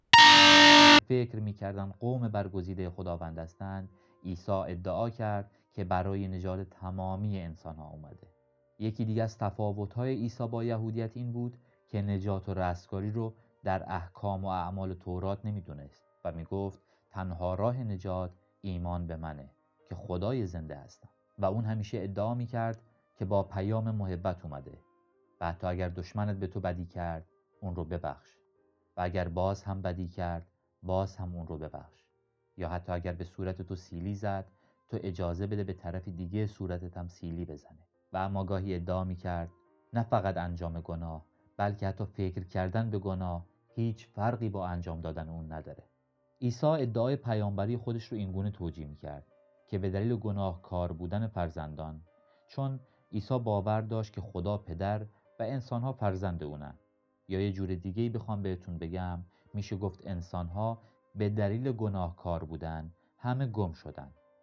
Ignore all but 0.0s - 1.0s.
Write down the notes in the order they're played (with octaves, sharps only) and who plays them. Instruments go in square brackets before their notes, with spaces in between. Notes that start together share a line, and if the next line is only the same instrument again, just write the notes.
[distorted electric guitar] D4 A#5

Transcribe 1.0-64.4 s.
فکر می‌کردن قوم برگزیده خداوند هستند عیسی ادعا کرد که برای نجات تمامی انسان ها اومده. یکی دیگه از تفاوت‌های عیسی با یهودیت این بود که نجات و رستگاری رو در احکام و اعمال تورات نمی‌دونست و می‌گفت تنها راه نجات ایمان به منه که خدای زنده هستم. و اون همیشه ادعا می‌کرد که با پیام محبت اومده و حتی اگر دشمنت به تو بدی کرد اون رو ببخش. و اگر باز هم بدی کرد باز هم اون رو ببخش. یا حتی اگر به صورت تو سیلی زد تو اجازه بده به طرف دیگه صورتت هم سیلی بزنه. و اما گاهی ادعا می کرد نه فقط انجام گناه بلکه حتی فکر کردن به گناه هیچ فرقی با انجام دادن اون نداره. عیسی ادعای پیامبری خودش رو اینگونه توجیه می کرد که به دلیل گناه کار بودن فرزندان چون عیسی باور داشت که خدا پدر و انسانها فرزند اونن یا یه جور دیگه ای بخوام بهتون بگم. میشه گفت انسانها به دلیل گناهکار بودن همه گم شدن